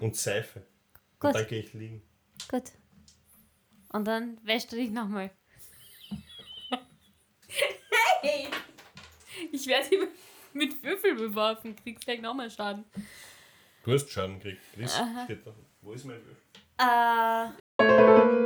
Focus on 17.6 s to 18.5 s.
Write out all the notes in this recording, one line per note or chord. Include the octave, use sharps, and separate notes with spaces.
A3 C#5
C5
A3 B4
A4
A#3 B4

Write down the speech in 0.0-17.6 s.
und Seife. Gut. Und dann gehe ich liegen. gut. Und dann wäschst du dich nochmal. Hey! Ich werde hier mit Würfel beworfen. Kriegst gleich nochmal Schaden. Du hast Schaden gekriegt. Steht da. Wo ist mein Würfel? Äh,